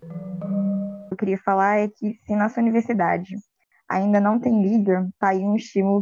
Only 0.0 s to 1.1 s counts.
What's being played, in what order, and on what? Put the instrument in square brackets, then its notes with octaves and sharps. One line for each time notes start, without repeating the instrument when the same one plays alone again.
[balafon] E3
F#3
G3